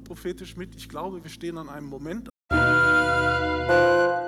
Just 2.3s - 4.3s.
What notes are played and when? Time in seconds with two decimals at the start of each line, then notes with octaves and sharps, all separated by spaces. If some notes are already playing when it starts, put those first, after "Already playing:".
2.51 D#2 B2 D#4 B4 F5 F6
3.69 F3 F#6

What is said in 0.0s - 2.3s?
prophetisch mit. Ich glaube, wir stehen an einem Moment,